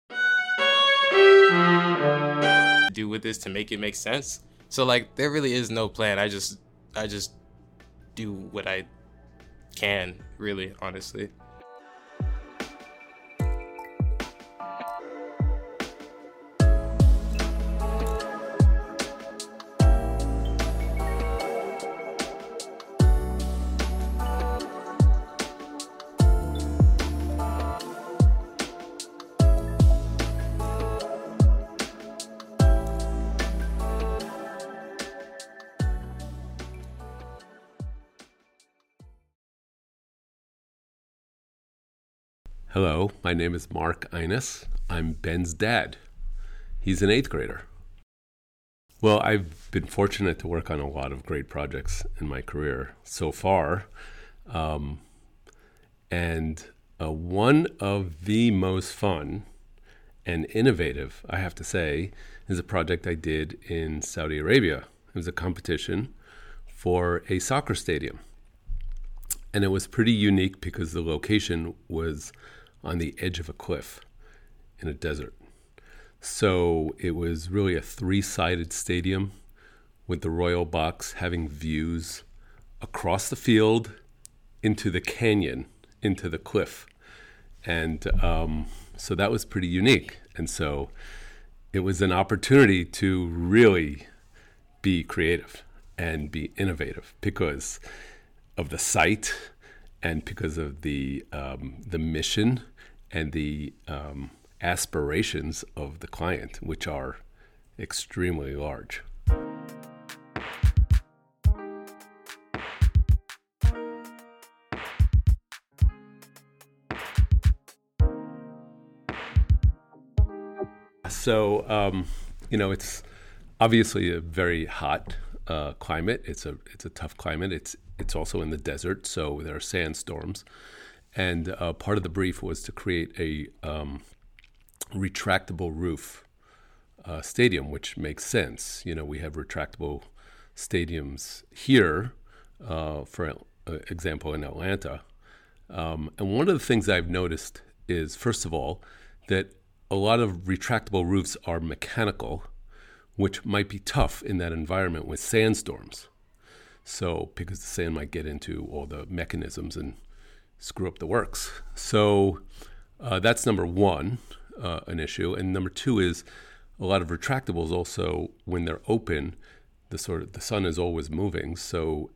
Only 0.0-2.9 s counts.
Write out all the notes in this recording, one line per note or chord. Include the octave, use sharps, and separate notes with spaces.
F#5
C#5
G4 E5
F3
D3
G5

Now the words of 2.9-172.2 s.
do with this to make it make sense. So like there really is no plan. I just I just do what I can, really, honestly. Hello, my name is Mark Ejnes. I'm Ben's dad. He's an eighth grader. Well, I've been fortunate to work on a lot of great projects in my career so far. Um, and uh, one of the most fun and innovative, I have to say, is a project I did in Saudi Arabia. It was a competition for a soccer stadium. And it was pretty unique because the location was on the edge of a cliff in a desert. So it was really a three sided stadium with the Royal Box having views across the field into the canyon, into the cliff. And um, so that was pretty unique. And so it was an opportunity to really be creative and be innovative because of the site and because of the um, the mission and the um, aspirations of the client, which are extremely large. So, um, you know, it's obviously a very hot uh, climate. It's a it's a tough climate. It's it's also in the desert, so there are sandstorms. And uh, part of the brief was to create a um, retractable roof uh, stadium, which makes sense. You know, we have retractable stadiums here, uh, for uh, example, in Atlanta. Um, and one of the things I've noticed is, first of all, that a lot of retractable roofs are mechanical, which might be tough in that environment with sandstorms. So, because the sand might get into all the mechanisms and screw up the works. So uh, that's number one, uh, an issue. And number two is a lot of retractables also, when they're open, the sort of the sun is always moving, so